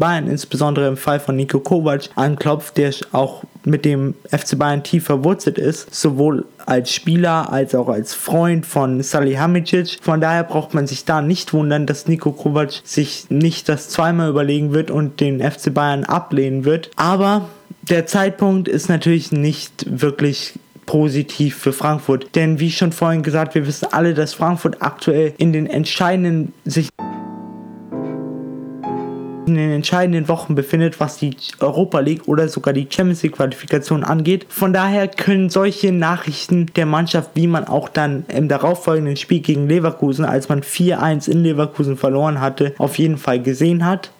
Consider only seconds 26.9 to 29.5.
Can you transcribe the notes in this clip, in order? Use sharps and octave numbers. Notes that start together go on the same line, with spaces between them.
A2 F#3 B3 D#4 A5
C3 D#3 G#3 C4 E4
C3 F3 G#3 G#5